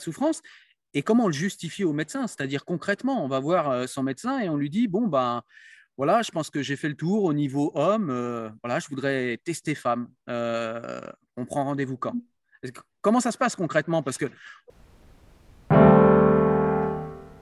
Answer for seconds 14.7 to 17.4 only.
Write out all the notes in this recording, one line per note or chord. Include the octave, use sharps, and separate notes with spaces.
D#2 G3 A3 C4